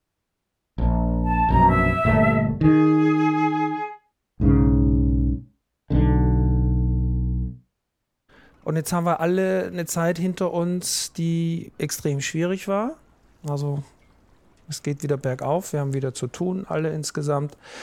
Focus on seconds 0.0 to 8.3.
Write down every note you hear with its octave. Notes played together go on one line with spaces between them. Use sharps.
A#1
A5
A#1 F#2 B2 A#5
E5
G1 A#2 A3
D#3 G#4
B1 G#2 C#3
B1 D3